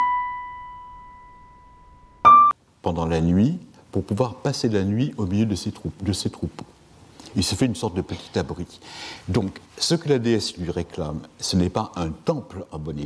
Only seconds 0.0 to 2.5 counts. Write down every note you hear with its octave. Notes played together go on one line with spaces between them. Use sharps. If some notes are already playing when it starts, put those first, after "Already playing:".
Already playing: B5
D6